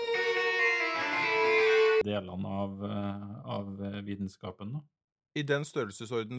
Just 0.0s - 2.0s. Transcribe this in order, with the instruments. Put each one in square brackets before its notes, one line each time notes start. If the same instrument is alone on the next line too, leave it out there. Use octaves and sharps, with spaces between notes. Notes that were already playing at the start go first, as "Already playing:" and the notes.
Already playing: [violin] A#4
[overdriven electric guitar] F#4
F#4
F4
E4
C#4
D4
F4
[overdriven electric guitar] E4 [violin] A4
[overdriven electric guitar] F4
G4
F#4